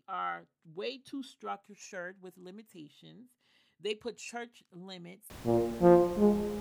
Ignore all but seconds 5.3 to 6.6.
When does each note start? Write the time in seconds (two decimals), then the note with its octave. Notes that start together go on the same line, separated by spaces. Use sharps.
5.45 A#2
5.82 F3
6.18 G#3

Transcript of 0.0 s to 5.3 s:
are way too structured with limitations. They put church limits,